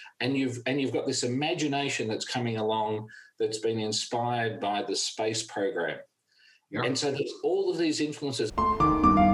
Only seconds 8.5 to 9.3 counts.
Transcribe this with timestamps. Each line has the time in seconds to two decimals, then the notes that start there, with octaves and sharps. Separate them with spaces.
8.57 A3 C6
8.80 D#3 D6
9.03 G2 D6
9.17 F5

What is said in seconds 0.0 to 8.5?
and you've and you've got this imagination that's coming along that's been inspired by the space program. Yep. And so there's all of these influences.